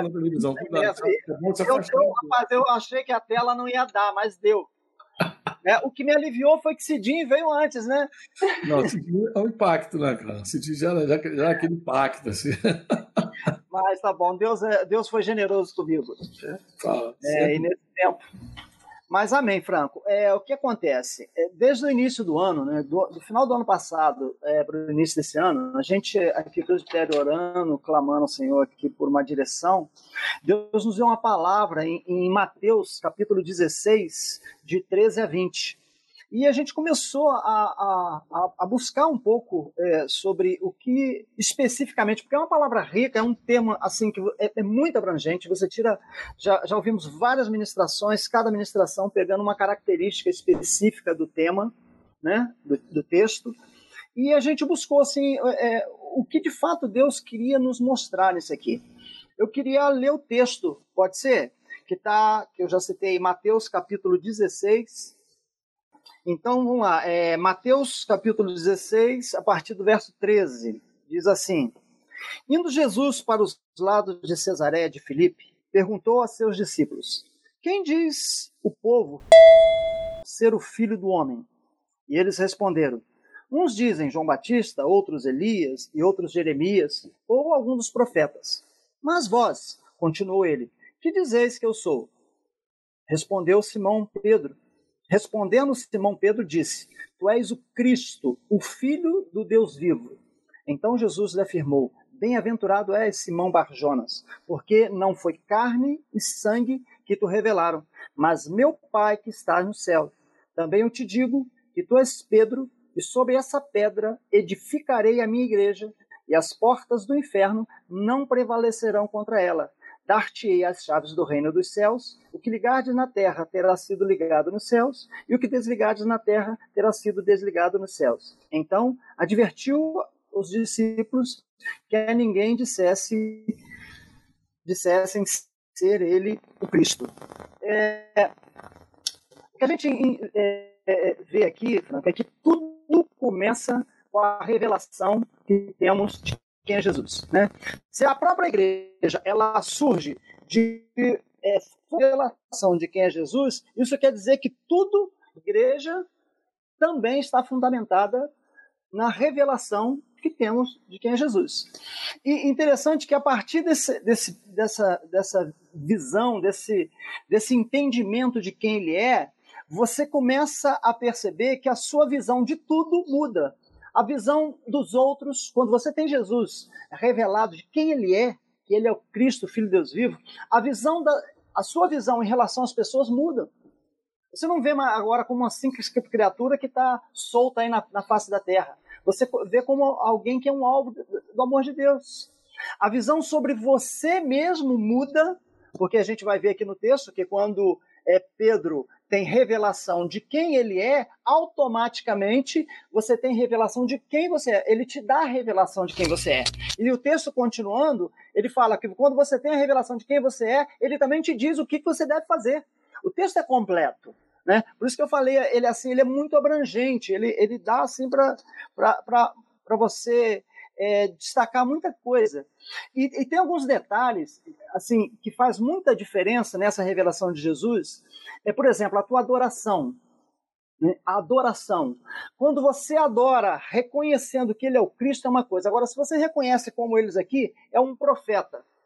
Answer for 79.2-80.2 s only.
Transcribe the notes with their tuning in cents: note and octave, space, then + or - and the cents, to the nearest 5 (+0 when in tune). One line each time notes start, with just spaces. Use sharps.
E5 -10